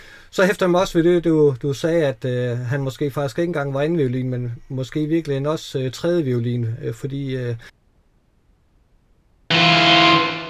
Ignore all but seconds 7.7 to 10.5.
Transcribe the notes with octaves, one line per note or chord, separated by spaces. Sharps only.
E3 F4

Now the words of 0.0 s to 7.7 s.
så hæfter jeg mig også ved det, du, du sagde, at øh, han måske faktisk ikke engang var anden violin, men måske virkelig også øh, tredje violin, øh, fordi øh,